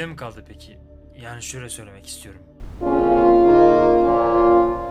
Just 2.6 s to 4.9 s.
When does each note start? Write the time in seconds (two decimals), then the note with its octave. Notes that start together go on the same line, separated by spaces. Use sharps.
2.81 F2 C#3 A#3 C#4 F4
3.11 F4
3.41 C#3 A#3 D#4
3.71 F4
4.01 A#2 F3 C#4
4.31 F4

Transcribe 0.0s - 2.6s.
mi kaldı peki? Yani şöyle söylemek istiyorum.